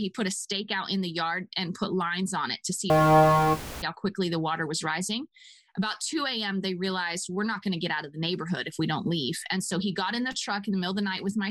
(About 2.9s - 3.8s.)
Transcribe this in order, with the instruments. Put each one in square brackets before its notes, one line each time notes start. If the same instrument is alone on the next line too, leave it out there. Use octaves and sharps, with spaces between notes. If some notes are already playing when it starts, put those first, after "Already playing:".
Already playing: [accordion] D#3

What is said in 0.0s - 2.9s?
He put a stake out in the yard and put lines on it to see